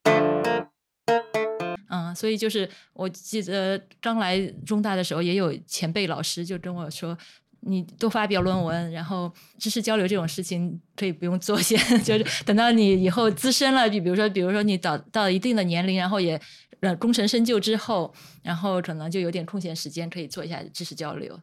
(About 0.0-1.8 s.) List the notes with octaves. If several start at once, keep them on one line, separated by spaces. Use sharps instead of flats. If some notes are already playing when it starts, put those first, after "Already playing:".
G2 D3 F3 A3
A#3
A#3
A3
F3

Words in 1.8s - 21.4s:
嗯，所以就是我记得刚来中大的时候，也有前辈老师就跟我说。你多发表论文，然后知识交流这种事情可以不用做先， 就是等到你以后资深了，比比如说，比如说你到到一定的年龄，然后也呃功成身就之后，然后可能就有点空闲时间可以做一下知识交流。